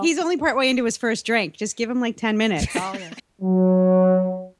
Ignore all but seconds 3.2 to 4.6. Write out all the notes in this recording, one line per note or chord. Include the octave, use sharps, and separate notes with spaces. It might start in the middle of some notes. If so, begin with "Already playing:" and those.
F#3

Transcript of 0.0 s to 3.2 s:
He's only partway into his first drink. Just give him like 10 minutes.